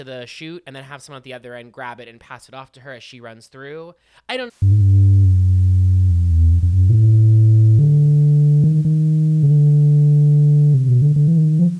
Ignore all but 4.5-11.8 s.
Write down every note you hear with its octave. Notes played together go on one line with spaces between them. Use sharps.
G2
G#2
G2
F#2
F2
E2
F2
F2
F#2
A#2
A2
D3
D#3
D#3
C#3
D3
C3
B2
D3
D3
E3
D#3
F3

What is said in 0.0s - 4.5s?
the chute and then have someone at the other end grab it and pass it off to her as she runs through. I don't